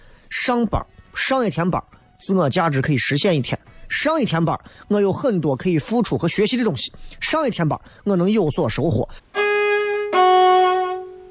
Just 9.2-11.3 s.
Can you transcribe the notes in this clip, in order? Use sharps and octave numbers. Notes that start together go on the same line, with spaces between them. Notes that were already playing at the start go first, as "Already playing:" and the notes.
G#4
F#4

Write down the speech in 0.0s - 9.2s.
上班上一天班。自我价值可以实现一天，上一天班，我有很多可以付出和学习的东西。上一天班，我能有所收获。